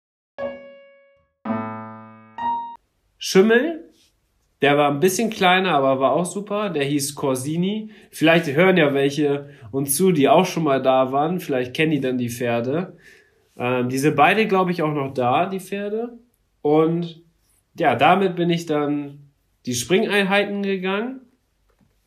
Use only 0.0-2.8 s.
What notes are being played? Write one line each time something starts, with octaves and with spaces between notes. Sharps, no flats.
C#5
A2
A#5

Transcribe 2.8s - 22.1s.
Schimmel. Der war ein bisschen kleiner, aber war auch super. Der hieß Corsini. Vielleicht hören ja welche uns zu, die auch schon mal da waren. Vielleicht kennen die dann die Pferde. Ähm, diese beide, glaube ich, auch noch da, die Pferde. Und ja, damit bin ich dann die Springeinheiten gegangen.